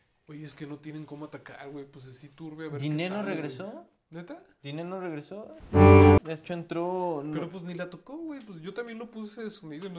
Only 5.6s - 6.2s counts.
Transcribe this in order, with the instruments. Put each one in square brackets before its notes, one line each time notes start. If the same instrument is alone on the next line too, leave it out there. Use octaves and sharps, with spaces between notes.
[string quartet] F#2 D3 G3